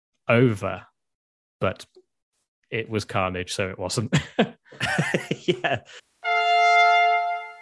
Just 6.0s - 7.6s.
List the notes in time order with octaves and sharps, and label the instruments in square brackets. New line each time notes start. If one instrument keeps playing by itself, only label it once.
[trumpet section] A4 F5